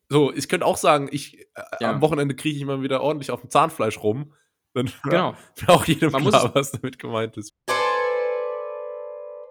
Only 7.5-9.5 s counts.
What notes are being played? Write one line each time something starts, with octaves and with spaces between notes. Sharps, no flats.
A4 B4 C5 D5 G#5 A5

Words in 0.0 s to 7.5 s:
So, ich könnte auch sagen, ich äh, Ja. am Wochenende krieche ich mal wieder ordentlich auf dem Zahnfleisch rum. Dann Genau. wäre auch jedem Man muss klar, es- was damit gemeint ist.